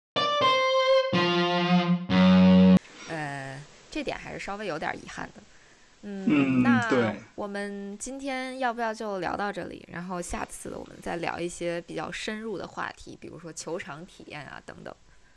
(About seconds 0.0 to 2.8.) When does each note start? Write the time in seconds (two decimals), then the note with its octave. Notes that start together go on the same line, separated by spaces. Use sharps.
0.17 D5
0.42 C5
1.13 F3
2.10 F#2